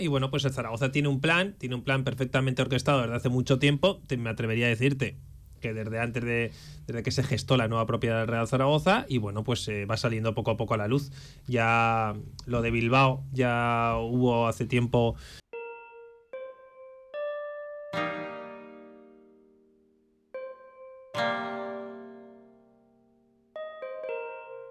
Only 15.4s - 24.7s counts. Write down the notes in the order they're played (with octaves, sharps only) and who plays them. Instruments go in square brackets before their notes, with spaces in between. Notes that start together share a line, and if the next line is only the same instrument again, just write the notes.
[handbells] A#4
C5
D5
[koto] G3 A#3 D#4
[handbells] C5
[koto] C3 G3 A#3 [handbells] D5
[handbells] D#5
C5
C5
A#4